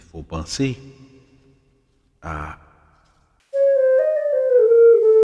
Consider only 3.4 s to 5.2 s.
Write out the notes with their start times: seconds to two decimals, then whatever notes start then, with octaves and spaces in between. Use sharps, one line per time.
3.53 C#5
3.76 C5
3.99 D#5
4.16 D5
4.33 C5
4.50 B4
4.58 A4
4.67 A#4
4.93 G#4
5.01 A4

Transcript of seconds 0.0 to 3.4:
faut penser à